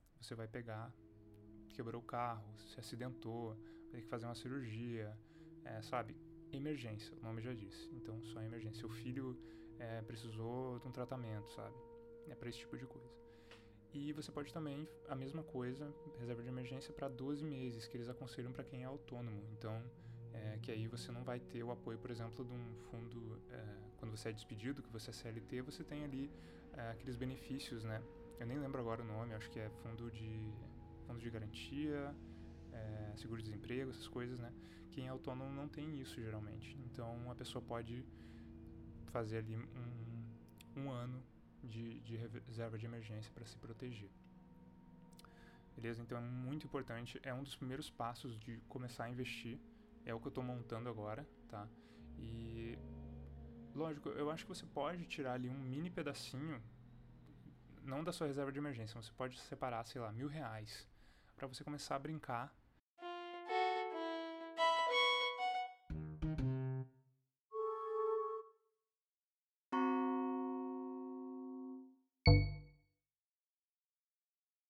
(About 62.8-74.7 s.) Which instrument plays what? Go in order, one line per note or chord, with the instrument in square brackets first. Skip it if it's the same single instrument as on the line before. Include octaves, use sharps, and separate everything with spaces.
[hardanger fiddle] F4
F#4 A4
E4
E5 B5
B4 C#6
F#5
[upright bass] D#2
D#3
C3
[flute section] G#4 A4 C#6
[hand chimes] C4 F#4 A#5 C#6
[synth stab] G1 C#7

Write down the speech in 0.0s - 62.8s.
você vai pegar, quebrou o carro, se acidentou, vai ter que fazer uma cirurgia, é, sabe? emergência, o nome já disse. Então, só emergência. Seu filho é, precisou de um tratamento, sabe? É para esse tipo de coisa. E você pode também, a mesma coisa, reserva de emergência para 12 meses, que eles aconselham para quem é autônomo. Então, é, que aí você não vai ter o apoio, por exemplo, de um fundo, é, quando você é despedido, que você é CLT, você tem ali é, aqueles benefícios, né? Eu nem lembro agora o nome, acho que é fundo de, fundo de garantia, é, seguro-desemprego, essas coisas, né? Quem é autônomo não tem isso geralmente. Então a pessoa pode fazer ali um, um ano de, de reserva de emergência para se proteger. Beleza? Então é muito importante, é um dos primeiros passos de começar a investir. É o que eu estou montando agora, tá? E lógico, eu acho que você pode tirar ali um mini pedacinho, não da sua reserva de emergência, você pode separar, sei lá, mil reais para você começar a brincar